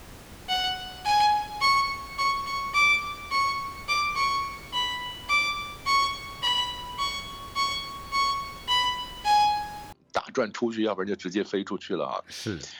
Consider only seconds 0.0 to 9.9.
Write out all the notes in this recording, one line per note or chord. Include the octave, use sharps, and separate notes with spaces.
F#5
G#5
C#6
C#6
C#6
D6
C#6
D6
C#6
B5
D6
C#6
B5
C#6
C#6
C#6
B5
G#5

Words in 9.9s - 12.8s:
打转出去，要不然就直接飞出去了啊。是，